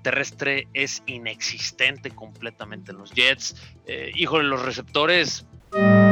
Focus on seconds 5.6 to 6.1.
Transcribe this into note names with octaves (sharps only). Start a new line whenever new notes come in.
A2 G3 D#5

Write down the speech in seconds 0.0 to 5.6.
terrestre es inexistente completamente en los Jets. Eh, híjole, los receptores,